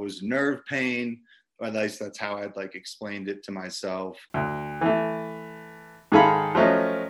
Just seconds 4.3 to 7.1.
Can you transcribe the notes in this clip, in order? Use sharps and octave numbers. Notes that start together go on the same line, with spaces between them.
D2
E3 A3
G#2 D#3 G#4 A4 F5 B5
F3 F#3 A3 C#4 D#5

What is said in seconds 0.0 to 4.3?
was nerve pain. Or at least that's how I'd like explained it to myself.